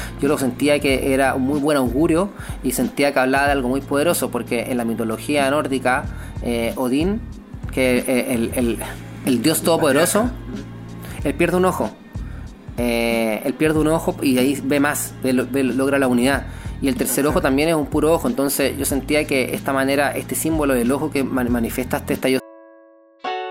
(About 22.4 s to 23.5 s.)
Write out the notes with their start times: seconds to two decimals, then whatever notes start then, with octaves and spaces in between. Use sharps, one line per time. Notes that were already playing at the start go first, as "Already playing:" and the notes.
Already playing: E4 C#5
23.24 F#4 A4 C#5 F#5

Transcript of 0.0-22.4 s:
yo lo sentía que era un muy buen augurio y sentía que hablaba de algo muy poderoso, porque en la mitología nórdica, eh, Odín, que eh, el, el- el dios todopoderoso, él pierde un ojo. Eh, él pierde un ojo y ahí ve más, ve- logra la unidad. Y el tercer ojo también es un puro ojo. Entonces yo sentía que esta manera, este símbolo del ojo que man- manifiesta este estallido